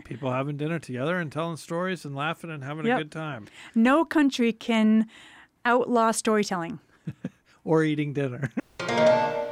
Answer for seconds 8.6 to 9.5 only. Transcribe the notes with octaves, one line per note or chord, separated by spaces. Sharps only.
F3
A#3
D#3
D4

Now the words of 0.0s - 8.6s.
People having dinner together and telling stories and laughing and having a good time No country can outlaw storytelling or eating dinner.